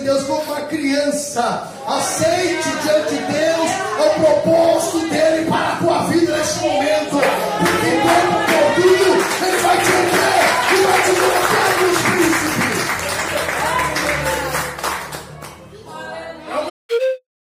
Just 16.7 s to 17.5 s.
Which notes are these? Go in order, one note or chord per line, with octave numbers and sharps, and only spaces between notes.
A#4
C5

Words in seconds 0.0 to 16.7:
Deus como uma criança, aceite diante de Deus o propósito dele para a tua vida neste momento, porque tempo todinho ele vai te ver e vai te colocar nos príncipes. É o